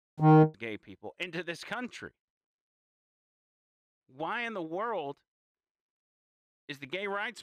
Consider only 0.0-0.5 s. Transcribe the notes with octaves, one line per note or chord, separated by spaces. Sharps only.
D#3